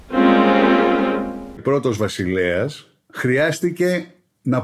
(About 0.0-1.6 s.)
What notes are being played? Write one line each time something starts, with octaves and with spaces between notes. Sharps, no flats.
G3 G#3 A#3 C4 C#4 F4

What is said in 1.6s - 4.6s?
πρώτος βασιλέας χρειάστηκε να